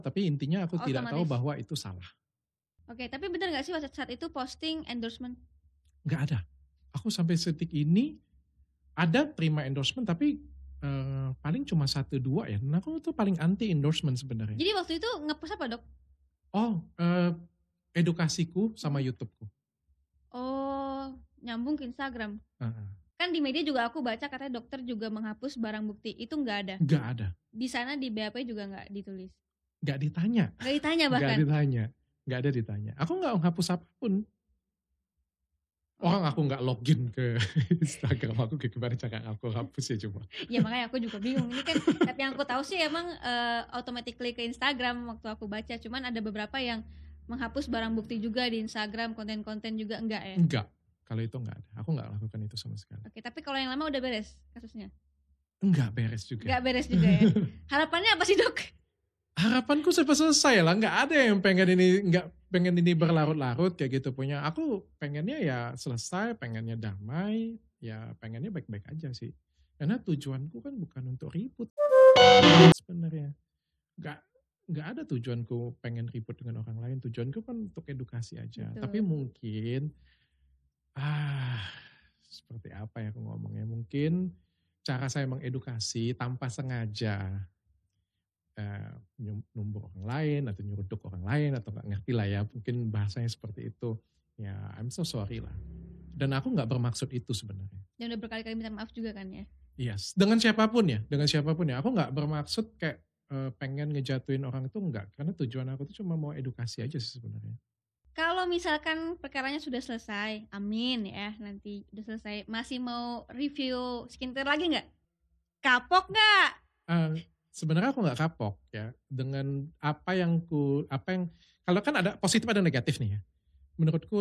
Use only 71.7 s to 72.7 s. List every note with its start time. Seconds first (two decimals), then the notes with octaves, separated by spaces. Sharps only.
71.78 D5
71.90 C5
72.17 G2 B4 F#5
72.43 E3 F3 D4
72.58 F#4